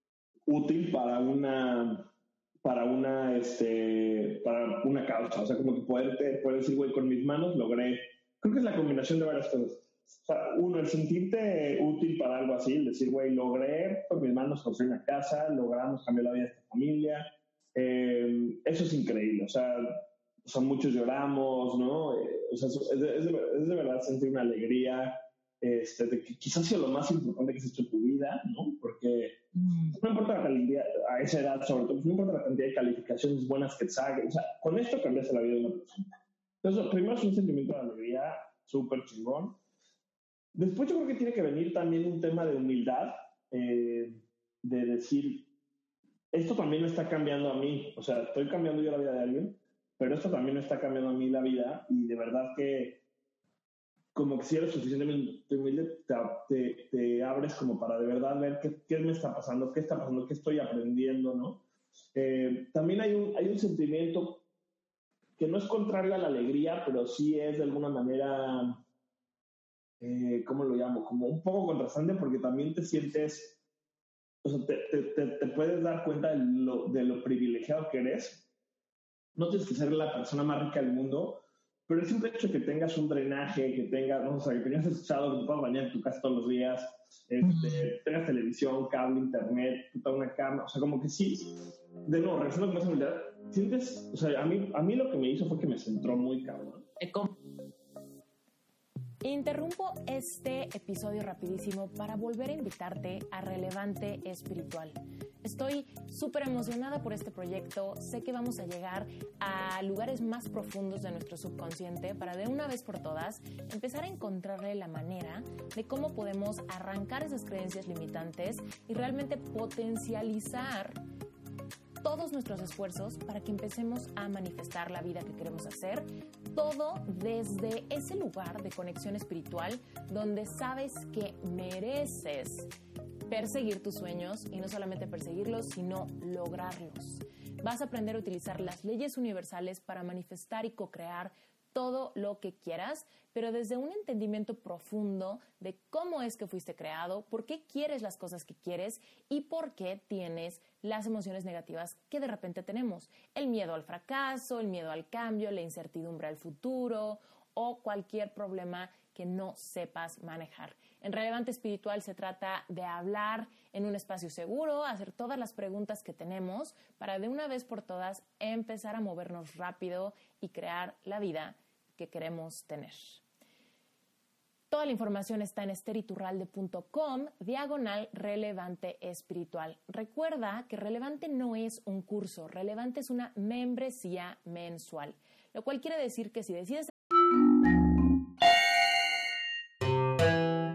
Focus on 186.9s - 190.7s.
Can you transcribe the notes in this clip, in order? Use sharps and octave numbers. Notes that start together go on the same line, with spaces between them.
F4 E6
B3 D4
D2 F3 G#5 A#6
C4
F5 G5 F#6 A#6 C7 C#7 F7
C3
E3